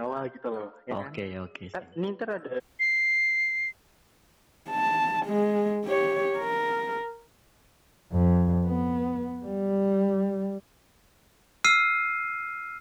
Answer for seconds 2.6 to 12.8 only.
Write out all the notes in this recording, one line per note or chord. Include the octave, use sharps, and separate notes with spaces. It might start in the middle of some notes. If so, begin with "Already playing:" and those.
C7
A5
G#3
G4 C#5
A#4
F2
B3
G3
E6 F6 C7 D#7